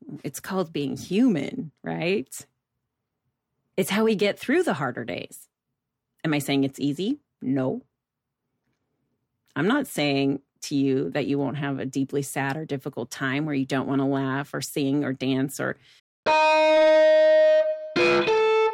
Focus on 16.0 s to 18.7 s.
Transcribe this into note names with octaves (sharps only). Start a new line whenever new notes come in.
D#5 A#5
F4 B4
A4